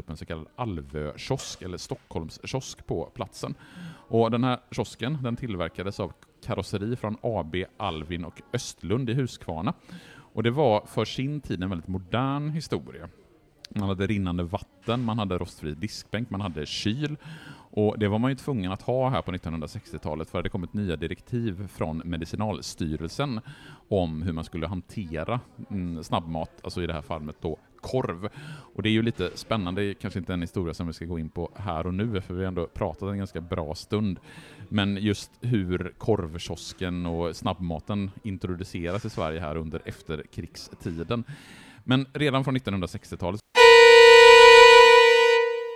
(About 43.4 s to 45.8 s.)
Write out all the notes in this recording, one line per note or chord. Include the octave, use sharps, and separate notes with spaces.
A#4 B4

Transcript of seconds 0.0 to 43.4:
upp en så kallad Alvö-kiosk, eller Stockholms-kiosk på platsen. Och den här kiosken, den tillverkades av karosseri från AB Alvin och Östlund i Huskvarna. Och det var för sin tid en väldigt modern historia. Man hade rinnande vatten, man hade rostfri diskbänk, man hade kyl. Och det var man ju tvungen att ha här på 1960-talet för det hade kommit nya direktiv från Medicinalstyrelsen om hur man skulle hantera mm, snabbmat, alltså i det här fallet då korv. Och det är ju lite spännande, kanske inte en historia som vi ska gå in på här och nu, för vi har ändå pratat en ganska bra stund. Men just hur korvkiosken och snabbmaten introduceras i Sverige här under efterkrigstiden. Men redan från 1960-talet